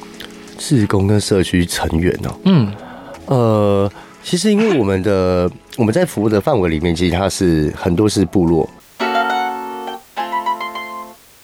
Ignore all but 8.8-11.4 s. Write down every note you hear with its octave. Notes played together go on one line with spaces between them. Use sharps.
A#3 C#4 F#4 A4 E5
F5
F#5
G5
A3 C4 F4 G#5
B5
B5
C6
C6